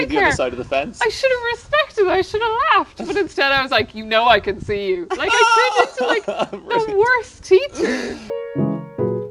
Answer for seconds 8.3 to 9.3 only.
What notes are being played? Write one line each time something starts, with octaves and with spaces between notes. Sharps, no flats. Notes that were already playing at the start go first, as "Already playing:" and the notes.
Already playing: A#4 C#5
C#3 E3 G#3
A#2 F#3 G#4 B4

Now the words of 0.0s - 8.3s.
suddenly the care other side of the fence. I should have respected. I should have laughed, but instead I was like, "You know, I can see you." Like I turned into like the worst teacher.